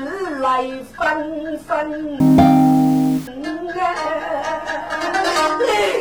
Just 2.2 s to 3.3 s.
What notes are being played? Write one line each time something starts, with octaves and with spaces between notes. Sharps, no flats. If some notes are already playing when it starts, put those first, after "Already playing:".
Already playing: D#3 G3 C4 D#4
F5 G5